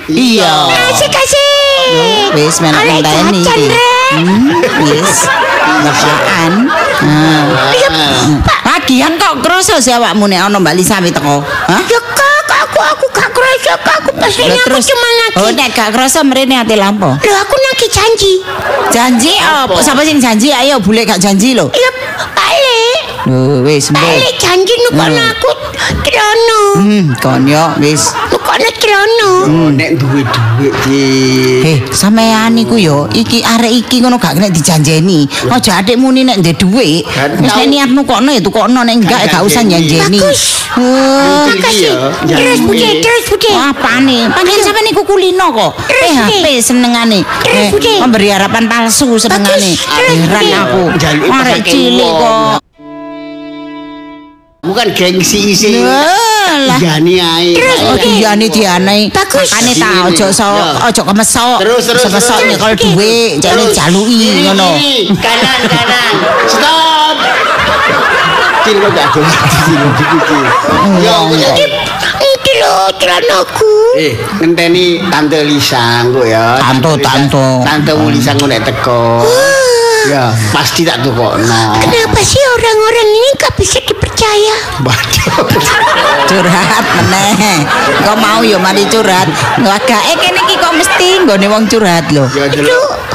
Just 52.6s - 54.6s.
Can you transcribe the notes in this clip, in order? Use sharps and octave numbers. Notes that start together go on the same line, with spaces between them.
D3 E4